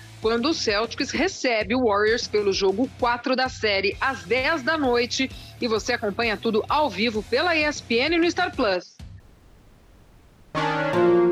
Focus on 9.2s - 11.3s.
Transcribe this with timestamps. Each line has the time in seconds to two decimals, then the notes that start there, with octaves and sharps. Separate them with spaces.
10.55 D#3 C#4 D4
10.93 F3 F#3 A#3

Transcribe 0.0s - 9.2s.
quando o Celtics recebe o Warriors pelo jogo 4 da série às 10 da noite e você acompanha tudo ao vivo pela ESPN no Star Plus.